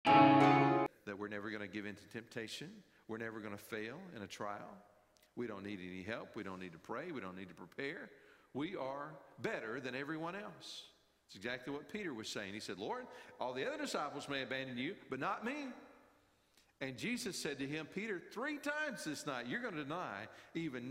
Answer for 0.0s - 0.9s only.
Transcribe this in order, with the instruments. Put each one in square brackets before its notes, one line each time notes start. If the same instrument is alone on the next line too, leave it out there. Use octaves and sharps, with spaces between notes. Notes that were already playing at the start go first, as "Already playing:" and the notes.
[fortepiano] D#2 A2 [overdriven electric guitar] C#3 [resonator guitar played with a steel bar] A3 [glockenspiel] G#5
[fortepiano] E4 G#4 [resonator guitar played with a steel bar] F4 F#5